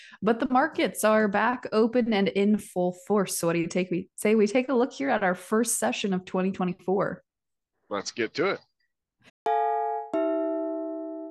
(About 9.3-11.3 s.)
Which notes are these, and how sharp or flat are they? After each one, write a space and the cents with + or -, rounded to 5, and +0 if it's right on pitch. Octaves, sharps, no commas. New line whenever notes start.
A4 +0 F5 +0 G#5 +0
D#4 +30 G4 -25 E5 +0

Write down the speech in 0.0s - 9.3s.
But the markets are back open and in full force. So what do you take we say we take a look here at our first session of 2024? Let's get to it.